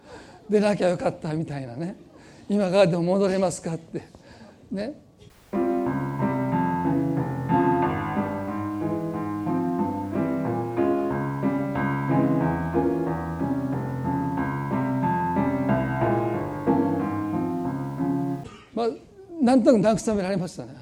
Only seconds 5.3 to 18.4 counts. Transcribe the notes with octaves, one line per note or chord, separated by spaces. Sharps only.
G3 C4 F4
C#2
C3 G3
F2
C#3 E3
F1
F2 C#3 F3
G#1
G2 G3
G#2
E3 G#3
G#2
F3 C4
G2
E3 G3 C4 E4
A#2
G#3 C#4 F4
C#2
C#3 G3
C#2
C#3 E3 G#3 C4
E2
E3 A#3 C#4 F4
E2
C3 G3 C#4
F1
F2 C#3
C#2
C3 G3
F2
C3 G3 C#4
C2
A#2 G#3 E4
G1
G2 E3 A#3 C#4
G#2
F3 C4
C#2
C#3 F3